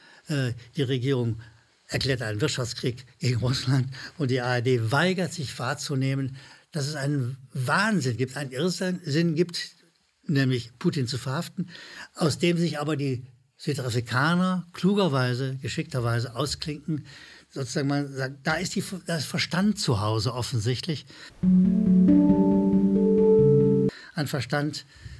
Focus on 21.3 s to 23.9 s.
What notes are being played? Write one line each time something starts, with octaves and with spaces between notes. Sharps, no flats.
F#3
A3
F#3
D4
G3
G3
G3
A4
A4
C#3
G3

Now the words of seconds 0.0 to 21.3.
Äh, die Regierung erklärt einen Wirtschaftskrieg gegen Russland und die ARD weigert sich wahrzunehmen, dass es einen Wahnsinn gibt, einen Irrsinn gibt, nämlich Putin zu verhaften, aus dem sich aber die Südafrikaner klugerweise, geschickterweise ausklinken. Sozusagen man sagt, da ist die, da Verstand zu Hause offensichtlich.